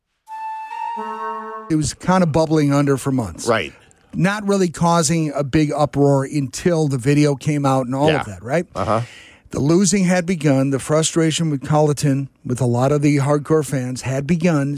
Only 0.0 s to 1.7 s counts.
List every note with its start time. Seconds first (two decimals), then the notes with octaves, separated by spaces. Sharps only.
0.29 A5
0.69 A#5
0.96 A3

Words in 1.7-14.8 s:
It was kind of bubbling under for months. Right. Not really causing a big uproar until the video came out and all Yeah. of that, right? Uh huh. The losing had begun. The frustration with Colliton, with a lot of the hardcore fans, had begun.